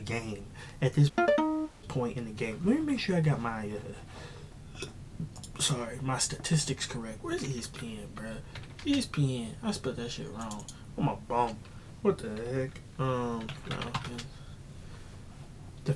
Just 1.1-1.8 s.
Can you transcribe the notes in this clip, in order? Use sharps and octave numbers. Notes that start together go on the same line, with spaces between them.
F4
D5
D#4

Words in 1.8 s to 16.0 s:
point in the game. Let me make sure I got my uh, sorry my statistics correct. Where's ESPN, bro? ESPN. I spelled that shit wrong. On my bum. What the heck? Um, Falcons. The